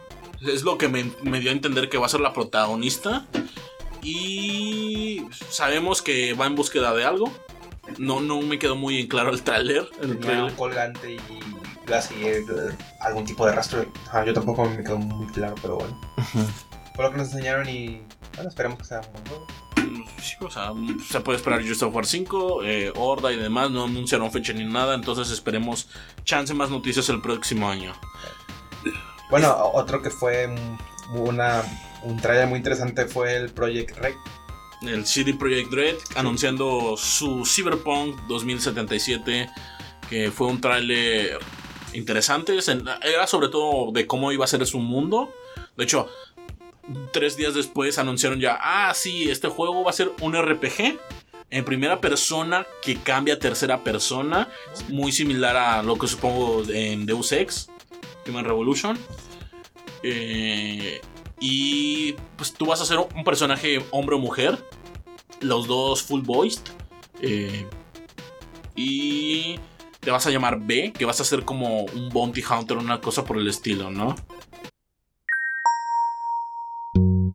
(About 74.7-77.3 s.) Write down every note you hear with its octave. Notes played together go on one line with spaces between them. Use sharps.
G6 A#6
A#5
F#2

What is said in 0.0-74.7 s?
Es lo que me, me dio a entender que va a ser la protagonista. Y sabemos que va en búsqueda de algo. No, no me quedó muy en claro el trailer. El Tenía trailer. un colgante y seguir eh, algún tipo de rastro. Ah, yo tampoco me quedó muy claro, pero bueno. Fue lo que nos enseñaron y bueno, esperemos que sea un buen juego. Sí, o sea, se puede esperar of War 5, eh, Horda y demás. No anunciaron fecha ni nada. Entonces esperemos chance más noticias el próximo año. Bueno, otro que fue una, un trailer muy interesante fue el Project Rec. el CD Projekt Red anunciando su Cyberpunk 2077 que fue un tráiler interesante. Era sobre todo de cómo iba a ser su mundo. De hecho tres días después anunciaron ya ah sí este juego va a ser un RPG en primera persona que cambia a tercera persona muy similar a lo que supongo en Deus Ex Human Revolution Eh, y pues tú vas a ser un personaje hombre o mujer los dos full voiced. eh, y te vas a llamar B, que vas a ser como un bounty hunter, una cosa por el estilo, ¿no?